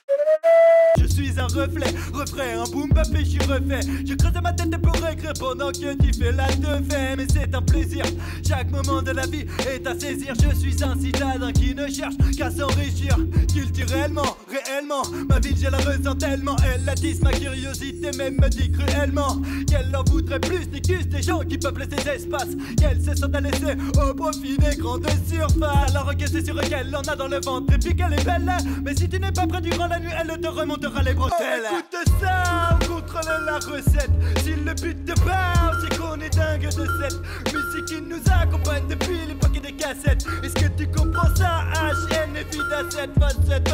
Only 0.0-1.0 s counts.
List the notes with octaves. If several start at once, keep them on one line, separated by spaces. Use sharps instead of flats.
C#5
D5
D#5
E5